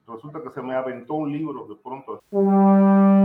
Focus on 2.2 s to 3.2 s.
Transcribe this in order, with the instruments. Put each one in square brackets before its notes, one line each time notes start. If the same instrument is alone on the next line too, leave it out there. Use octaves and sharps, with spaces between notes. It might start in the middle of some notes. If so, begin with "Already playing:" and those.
[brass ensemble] G3